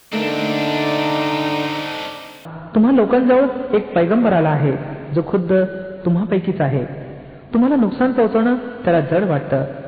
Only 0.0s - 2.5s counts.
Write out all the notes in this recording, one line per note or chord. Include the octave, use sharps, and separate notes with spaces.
D3 A3 A#3 C4 D4 D#4